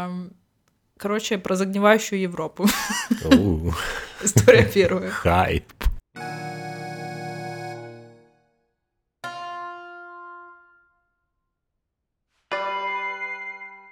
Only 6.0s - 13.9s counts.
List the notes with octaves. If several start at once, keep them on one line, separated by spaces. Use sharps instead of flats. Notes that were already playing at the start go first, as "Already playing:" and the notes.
A#2 D3 D#3 F#3 A#3 F#5 G#5
F4
G3 B4 D5 C7